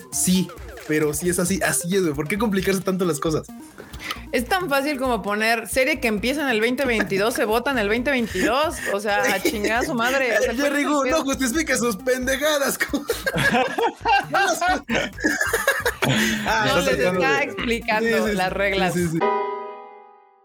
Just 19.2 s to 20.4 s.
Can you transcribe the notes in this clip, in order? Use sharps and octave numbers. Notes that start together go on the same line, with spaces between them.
G4 G#4 B4 D#5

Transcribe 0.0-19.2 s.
Sí, pero sí es así, así es, güey. ¿Por qué complicarse tanto las cosas? Es tan fácil como poner serie que empieza en el 2022, se vota en el 2022. O sea, a chingada su madre. No justifique sus pendejadas. No Ah, No, les está de- explicando Sí, sí, sí. las reglas Sí, sí, sí.